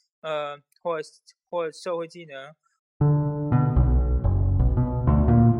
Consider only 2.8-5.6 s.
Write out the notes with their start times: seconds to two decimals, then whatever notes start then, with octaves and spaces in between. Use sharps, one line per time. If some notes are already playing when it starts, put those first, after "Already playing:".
3.01 D3
3.52 B2
3.76 B1
4.24 F#1
4.59 B1
4.77 B2
5.07 D2
5.28 A#2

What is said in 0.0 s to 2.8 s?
呃，或或社会技能。